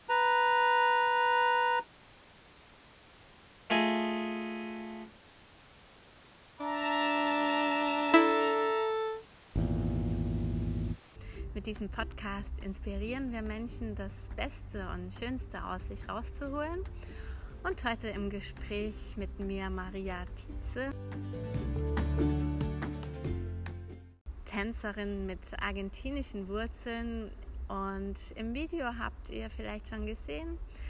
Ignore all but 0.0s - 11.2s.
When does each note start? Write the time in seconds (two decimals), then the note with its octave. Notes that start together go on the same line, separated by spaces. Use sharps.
0.09 B4 A#5
3.70 A3 F4 G#4 D#5 G#5
6.60 D4 E5 A5 A#5
8.14 E4 A4
9.56 G#1 E2 A#2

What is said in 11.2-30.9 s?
Mit diesem Podcast inspirieren wir Menschen, das Beste und Schönste aus sich rauszuholen. Und heute im Gespräch mit mir Maria Tietze, Tänzerin mit argentinischen Wurzeln. Und im Video habt ihr vielleicht schon gesehen,